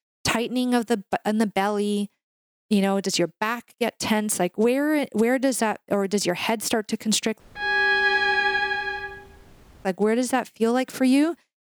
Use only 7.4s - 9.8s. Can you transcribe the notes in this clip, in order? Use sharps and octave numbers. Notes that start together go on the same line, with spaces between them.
G4 G#5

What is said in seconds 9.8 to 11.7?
Like where does that feel like for you?